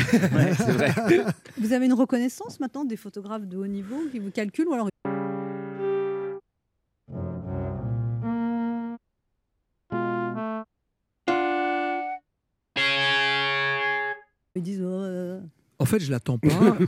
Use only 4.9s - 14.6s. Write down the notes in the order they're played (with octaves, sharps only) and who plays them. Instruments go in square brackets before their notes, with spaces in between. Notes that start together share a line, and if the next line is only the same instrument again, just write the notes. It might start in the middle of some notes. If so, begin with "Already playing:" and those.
[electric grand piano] C#3 G3
[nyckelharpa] G4
[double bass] F1 F#2
C2 F#2
A#2
A#3
[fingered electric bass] B2 G#3 [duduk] F4
[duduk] A3
[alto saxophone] D4 [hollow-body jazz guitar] F4 [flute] F#5
[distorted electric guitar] G#4 C#5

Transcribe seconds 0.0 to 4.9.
vrai. Vous avez une reconnaissance maintenant des photographes de haut niveau qui vous calculent ou alors